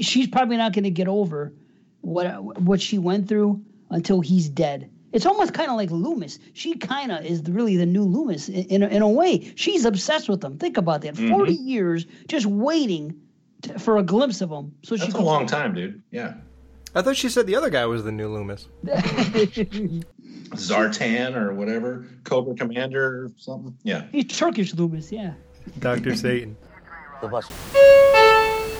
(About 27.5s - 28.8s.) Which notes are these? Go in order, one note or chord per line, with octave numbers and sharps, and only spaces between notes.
C#5
A4